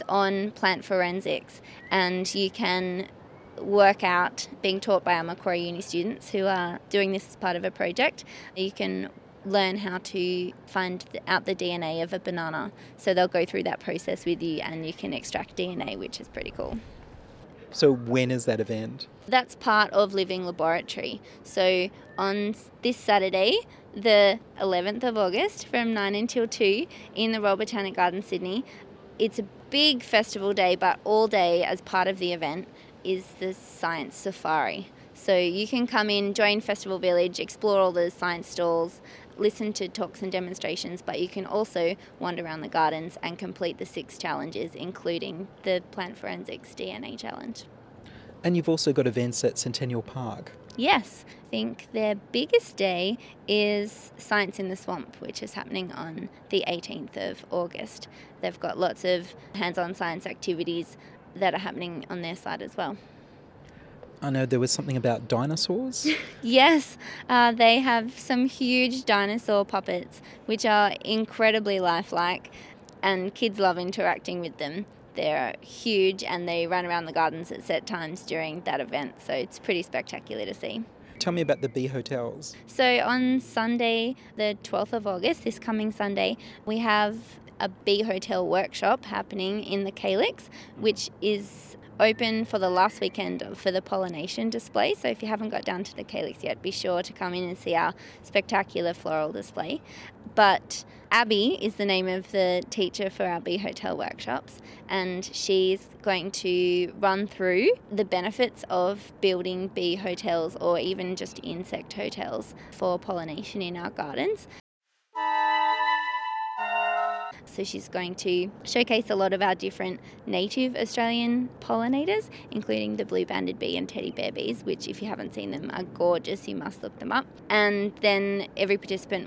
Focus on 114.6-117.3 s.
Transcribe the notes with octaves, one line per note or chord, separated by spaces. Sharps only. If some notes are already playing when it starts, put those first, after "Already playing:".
D#4 A4 A5 B5
A5
G#3 F5 F#5 A#5
E6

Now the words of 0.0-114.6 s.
on plant forensics, and you can work out being taught by our Macquarie Uni students who are doing this as part of a project. You can learn how to find out the DNA of a banana. So they'll go through that process with you and you can extract DNA, which is pretty cool. So, when is that event? That's part of Living Laboratory. So, on this Saturday, the 11th of August, from 9 until 2 in the Royal Botanic Garden, Sydney, it's a big festival day, but all day as part of the event is the Science Safari. So you can come in, join Festival Village, explore all the science stalls, listen to talks and demonstrations, but you can also wander around the gardens and complete the six challenges, including the Plant Forensics DNA Challenge. And you've also got events at Centennial Park. Yes, I think their biggest day is Science in the Swamp, which is happening on the 18th of August. They've got lots of hands on science activities that are happening on their side as well. I know there was something about dinosaurs. Yes, uh, they have some huge dinosaur puppets, which are incredibly lifelike, and kids love interacting with them. They're huge and they run around the gardens at set times during that event, so it's pretty spectacular to see. Tell me about the bee hotels. So on Sunday, the 12th of August, this coming Sunday, we have a bee hotel workshop happening in the Calyx, which is open for the last weekend for the pollination display. So if you haven't got down to the Calyx yet, be sure to come in and see our spectacular floral display. But Abby is the name of the teacher for our bee hotel workshops, and she's going to run through the benefits of building bee hotels or even just insect hotels for pollination in our gardens.